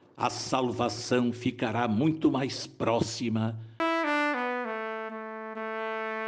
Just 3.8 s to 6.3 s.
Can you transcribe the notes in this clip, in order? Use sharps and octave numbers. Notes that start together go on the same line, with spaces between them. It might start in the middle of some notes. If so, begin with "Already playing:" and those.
Already playing: E4
D4
B3
A3
A3
A3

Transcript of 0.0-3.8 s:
a salvação ficará muito mais próxima